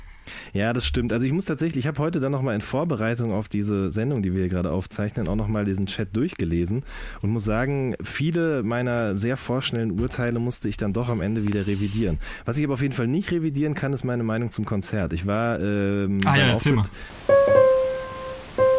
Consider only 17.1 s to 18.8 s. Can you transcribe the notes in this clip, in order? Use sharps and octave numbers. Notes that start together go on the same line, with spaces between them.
C#5
C#5
C5
C5